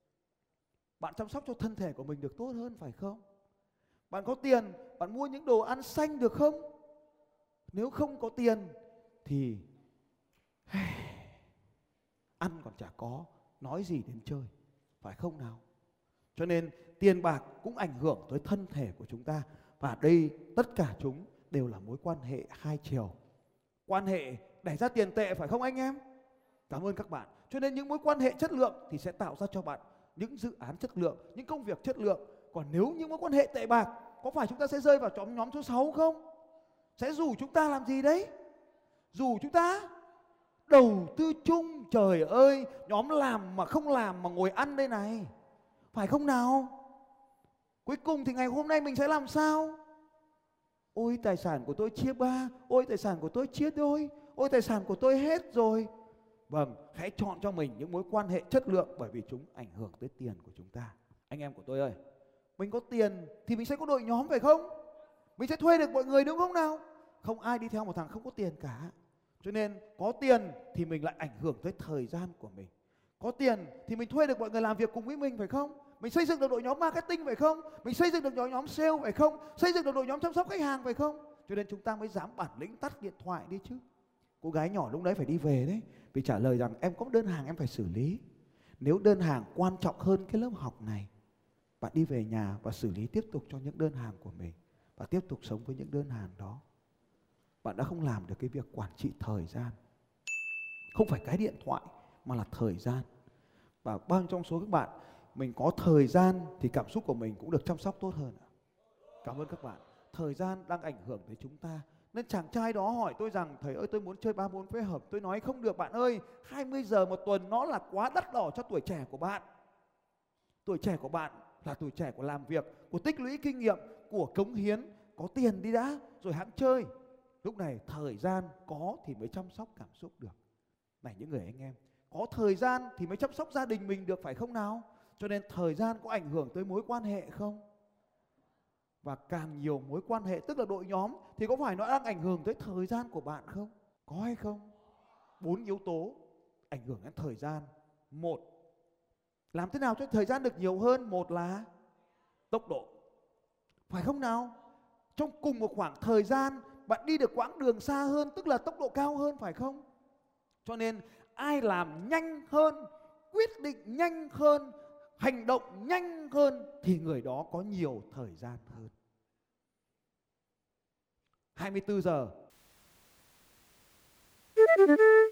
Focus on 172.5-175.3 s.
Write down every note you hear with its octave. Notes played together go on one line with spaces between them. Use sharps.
A4
E5
G4
D4
A4